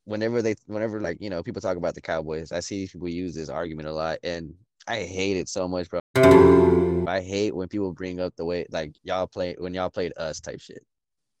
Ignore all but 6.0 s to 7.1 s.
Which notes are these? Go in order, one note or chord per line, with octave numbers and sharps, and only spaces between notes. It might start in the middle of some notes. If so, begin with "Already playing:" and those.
C3
F#2
F2